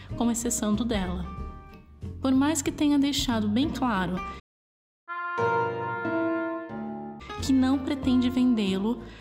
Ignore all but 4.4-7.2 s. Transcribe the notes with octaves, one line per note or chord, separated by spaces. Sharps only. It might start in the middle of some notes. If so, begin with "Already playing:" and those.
F4
G2 B2 F3 A#4
F4
E4
D2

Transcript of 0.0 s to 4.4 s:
com exceção do dela. Por mais que tenha deixado bem claro